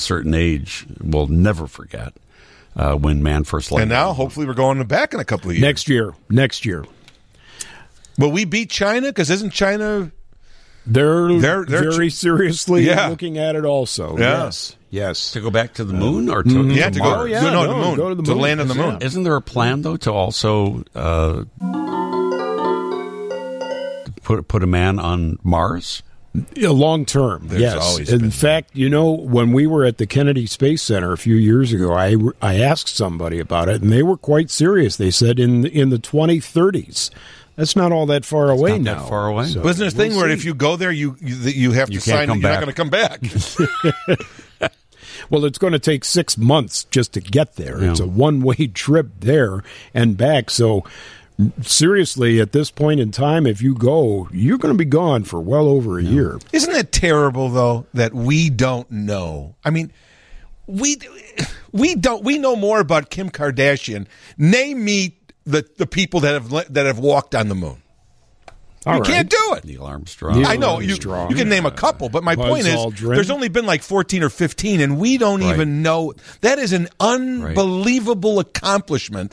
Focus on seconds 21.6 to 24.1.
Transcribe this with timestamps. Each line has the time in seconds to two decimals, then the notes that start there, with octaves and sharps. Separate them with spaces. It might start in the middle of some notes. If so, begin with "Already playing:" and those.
Already playing: F#3 C4
21.74 D#4
21.87 F#4
21.92 E4
22.13 F#4
22.32 C5
22.39 A4
22.58 E4
22.65 F#4
22.92 G#4
23.31 C5
23.61 C5
23.71 C#5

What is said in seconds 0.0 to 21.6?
certain age will never forget uh, when man first landed. And now, hopefully, we're going back in a couple of years. Next year. Next year. Will we beat China? Because isn't China? They're, They're- they're very ch- seriously Yeah. looking at it also. Yeah. Yes. Yes. To go back to the moon or to, Mhm. Yeah, to to Mars? go. Oh, yeah, no, no, no, the moon. go to the To land on the Yeah. moon. Isn't there a plan though to also uh,